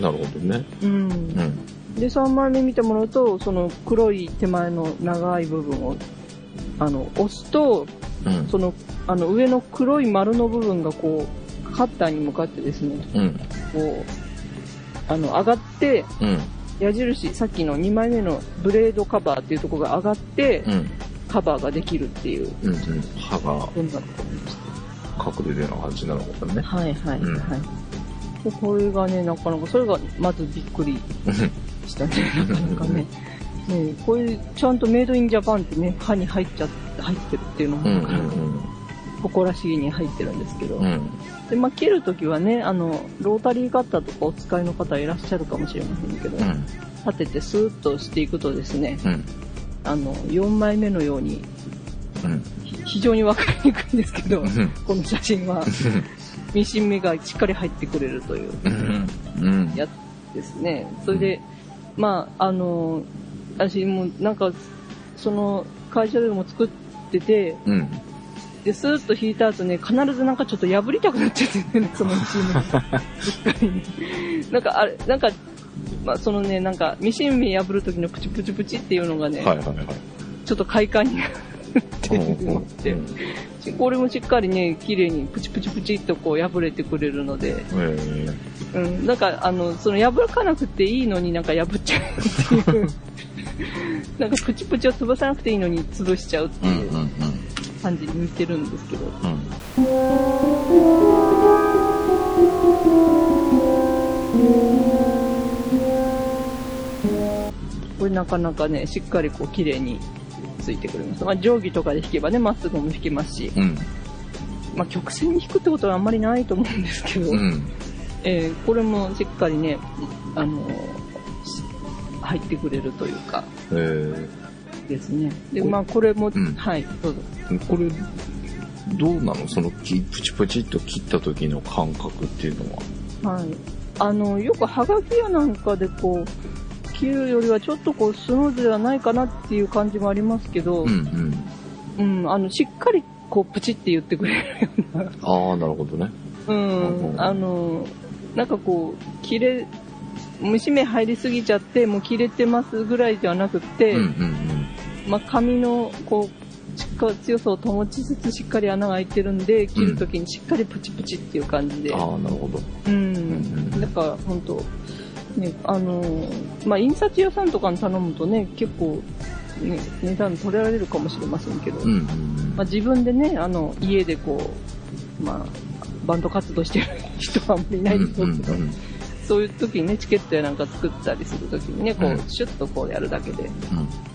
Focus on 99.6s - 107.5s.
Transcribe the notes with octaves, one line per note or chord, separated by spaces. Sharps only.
C4
C#4
D4
F4
E4
G#4
G4
G4
G#4
G4
F#4
F4
F#4
F4
E4
D4
C#4
C4
A#3
B3
C4
C4
G#3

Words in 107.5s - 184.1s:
これなかなかね、しっかりこう綺麗についてくれます。まあ定規とかで引けばね、まっすぐも引けますし、うん。まあ曲線に引くってことはあんまりないと思うんですけど、うん。えーこれもしっかりね、あのし入ってくれるというか、えですね。で、まあこれも、うんはい、どうぞ。ー、これ、どうなの？そのきプチプチっと切った時の感覚っていうのは。はい。あの、よくハガキやなんかでこう、切るよりはちょっとこうスムーズではないかなっていう感じもありますけど、うんうん。うん、あの、しっかりこうプチって言ってくれるような、ああ、なるほどね。うん、あの、なんかこう、切れ、虫目入りすぎちゃって、もう切れてますぐらいではなくて、うんうんまあ、紙のこう、強さを保ちつつしっかり穴が開いてるんで、切るときにしっかりプチプチっていう感じで。うん。ああ、なるほど。うん。んだから、本当ね、あのーまあ、印刷屋さんとかに頼むとね、結構、ね、値段取られるかもしれませんけど、うんうんまあ、自分でね、あの、家でこう、まあ、バンド活動してる人はあんまりいないでしょうけど、うんうんそういう時にね、チケットやなんか作ったりする時にね、こう、うんシュッとこうやるだけで、うん